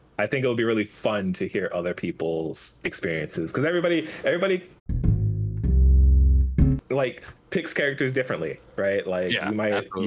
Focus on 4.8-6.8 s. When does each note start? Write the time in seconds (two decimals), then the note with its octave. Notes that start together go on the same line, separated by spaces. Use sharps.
4.89 E1
5.04 G#1 A2
5.64 C2 F2
6.58 C#3 C4